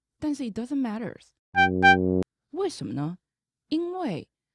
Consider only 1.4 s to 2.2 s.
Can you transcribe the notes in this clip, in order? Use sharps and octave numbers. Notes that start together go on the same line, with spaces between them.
F#2 G5
G5